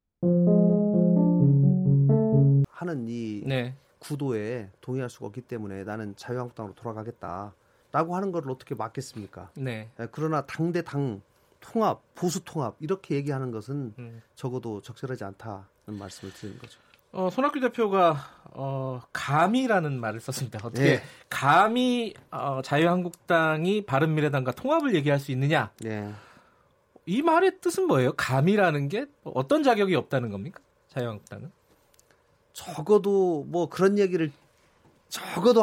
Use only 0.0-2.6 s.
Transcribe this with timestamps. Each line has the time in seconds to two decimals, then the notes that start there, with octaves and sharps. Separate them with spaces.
0.23 F3
0.47 G#3
0.70 G#3
0.93 F3
1.16 D4
1.40 C#3
1.63 F#3
1.85 C#3
2.09 A3
2.32 C#3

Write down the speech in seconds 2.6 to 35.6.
하는 이 네. 구도에 동의할 수가 없기 때문에 나는 자유한국당으로 돌아가겠다라고 하는 걸 어떻게 막겠습니까? 네. 예, 그러나 당대 당 통합, 보수 통합 이렇게 얘기하는 것은 음. 적어도 적절하지 않다는 말씀을 드리는 거죠. 어, 손학규 대표가 어, 감이라는 말을 썼습니다. 어떻게 네. 감히 어, 자유한국당이 바른미래당과 통합을 얘기할 수 있느냐? 예. 이 말의 뜻은 뭐예요? 감이라는 게 어떤 자격이 없다는 겁니까? 자유한국당은? 적어도 뭐 그런 얘기를 적어도